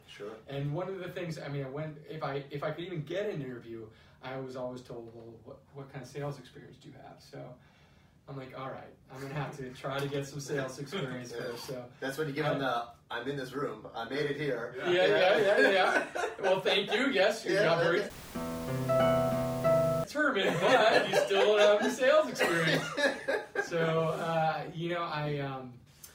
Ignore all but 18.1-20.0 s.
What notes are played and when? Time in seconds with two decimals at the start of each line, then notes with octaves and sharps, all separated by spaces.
18.35 E2
18.68 C3
18.89 E5
18.99 E2 F#5
19.31 E2
19.64 D#3 E5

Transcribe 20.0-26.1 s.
determined, but you still don't have the sales experience. So, uh, you know, I, um,